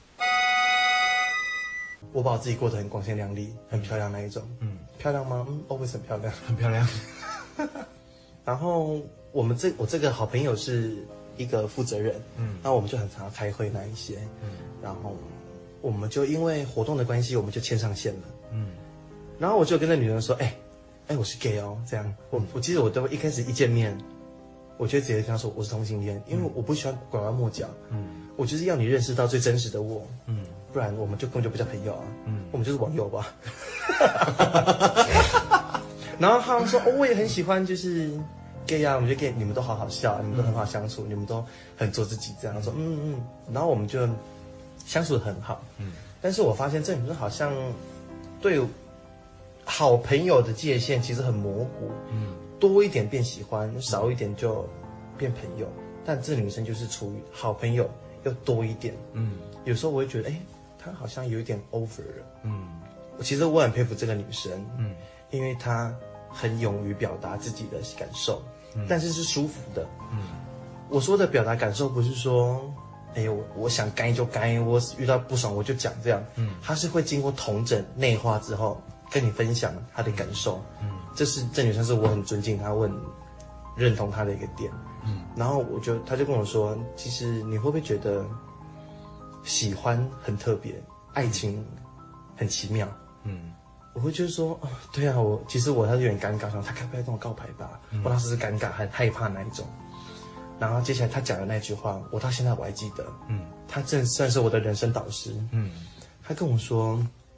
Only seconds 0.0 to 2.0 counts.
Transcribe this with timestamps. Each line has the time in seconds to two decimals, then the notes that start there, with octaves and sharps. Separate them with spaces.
0.21 F#5 D#6 B6